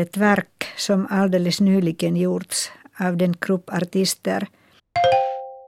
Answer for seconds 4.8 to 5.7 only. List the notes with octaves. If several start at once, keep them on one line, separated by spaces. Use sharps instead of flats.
F5
C5
G5